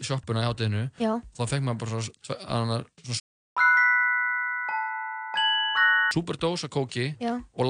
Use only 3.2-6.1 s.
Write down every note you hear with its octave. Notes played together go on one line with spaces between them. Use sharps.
B5 E6 F#6 C7
B6
A5
A5 G#6 F#7
C#6 E6 F#6 A#6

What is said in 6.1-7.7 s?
superdós af kóki já. og